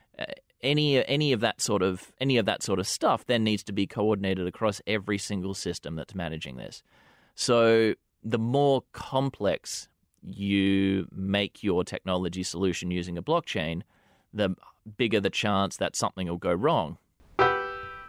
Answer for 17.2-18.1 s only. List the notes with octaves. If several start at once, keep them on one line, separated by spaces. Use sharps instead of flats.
G4 B4 F#5 E6 G6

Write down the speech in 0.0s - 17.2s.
uh, any any of that sort of any of that sort of stuff then needs to be coordinated across every single system that's managing this. So the more complex you make your technology solution using a blockchain, the bigger the chance that something will go wrong.